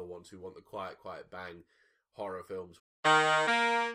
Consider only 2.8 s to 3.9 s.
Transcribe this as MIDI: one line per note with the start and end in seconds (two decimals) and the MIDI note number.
3.04 3.42 51
3.47 3.89 58